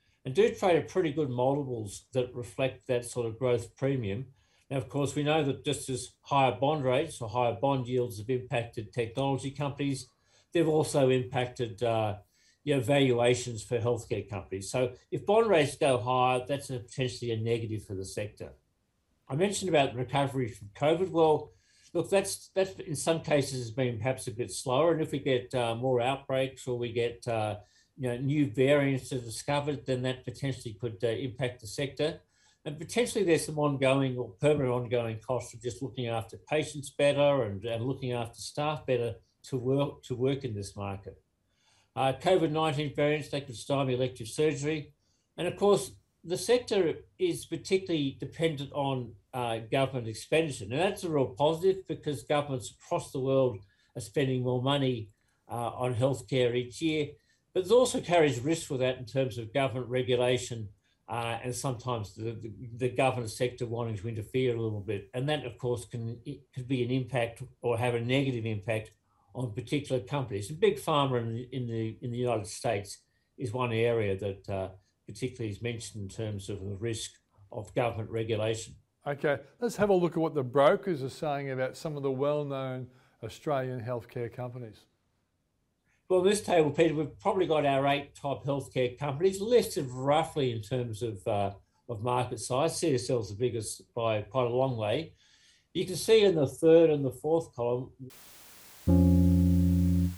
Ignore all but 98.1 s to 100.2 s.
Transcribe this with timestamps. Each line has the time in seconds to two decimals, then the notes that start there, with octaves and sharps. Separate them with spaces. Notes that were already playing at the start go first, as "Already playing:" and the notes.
98.87 F2 F3 C#4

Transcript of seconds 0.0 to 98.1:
and do trade at pretty good multiples that reflect that sort of growth premium. Now, of course, we know that just as higher bond rates or higher bond yields have impacted technology companies, they've also impacted uh, you know, valuations for healthcare companies. So if bond rates go higher, that's a potentially a negative for the sector. I mentioned about recovery from COVID. Well, look, that's that's in some cases has been perhaps a bit slower, and if we get uh, more outbreaks or we get uh, you know new variants are discovered, then that potentially could uh, impact the sector. And potentially there's some ongoing or permanent ongoing costs of just looking after patients better and, and looking after staff better to work to work in this market. Uh, COVID 19 variants, that could stymie elective surgery. And of course, the sector is particularly dependent on uh, government expenditure. Now, that's a real positive because governments across the world are spending more money uh, on healthcare each year. But it also carries risk with that in terms of government regulation uh, and sometimes the, the, the, government sector wanting to interfere a little bit. And that, of course, can could be an impact or have a negative impact on particular companies. And big pharma in the, in the, in the United States is one area that uh, particularly is mentioned in terms of the risk of government regulation. Okay, let's have a look at what the brokers are saying about some of the well-known Australian healthcare companies. Well, in this table, Peter, we've probably got our eight top healthcare companies listed roughly in terms of, uh, of market size. CSL is the biggest by quite a long way. You can see in the third and the fourth column